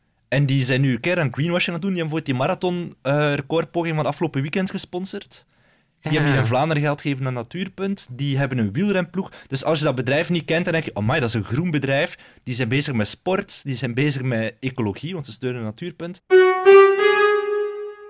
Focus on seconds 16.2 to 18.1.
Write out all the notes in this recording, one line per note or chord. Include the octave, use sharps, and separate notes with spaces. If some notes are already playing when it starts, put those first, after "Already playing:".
F#4
G4
G#4